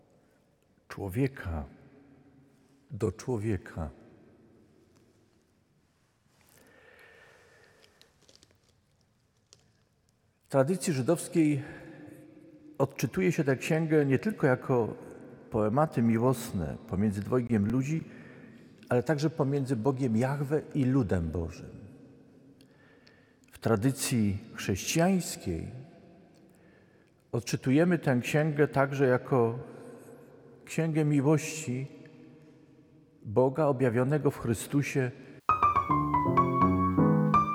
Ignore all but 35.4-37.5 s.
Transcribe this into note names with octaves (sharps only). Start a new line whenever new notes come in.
D#6
D6
C#6
D2 C6
B5
C3 F3
C#6
F#2 C#6
D#3 G#3 B3
D6